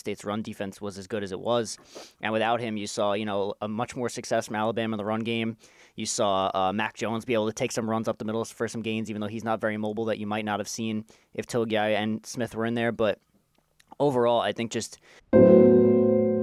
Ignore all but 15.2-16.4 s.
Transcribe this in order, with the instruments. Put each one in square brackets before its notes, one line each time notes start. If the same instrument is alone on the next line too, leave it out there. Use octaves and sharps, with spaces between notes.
[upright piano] A2 F#3 B3 [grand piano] C5